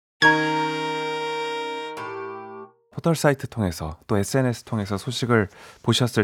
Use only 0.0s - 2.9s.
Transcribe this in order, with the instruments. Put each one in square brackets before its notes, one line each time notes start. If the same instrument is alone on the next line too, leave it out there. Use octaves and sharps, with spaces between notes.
[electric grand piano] D#3 D#4 [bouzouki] C#4 A#5 [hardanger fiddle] A#4 [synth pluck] G#6
[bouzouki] A2 G4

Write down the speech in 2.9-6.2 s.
포털 사이트 통해서 또 SNS 통해서 소식을 보셨을